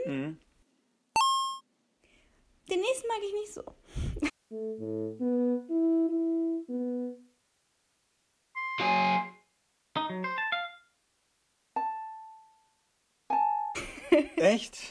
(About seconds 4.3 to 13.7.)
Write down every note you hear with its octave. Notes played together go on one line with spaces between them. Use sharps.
A3
A2
B3
E4
E4
B3
C6
F#3 G#4
D#4
F#3
C5
A5
F5
A5
G#5 A5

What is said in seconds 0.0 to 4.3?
Mhm. Den nächsten mag ich nicht so.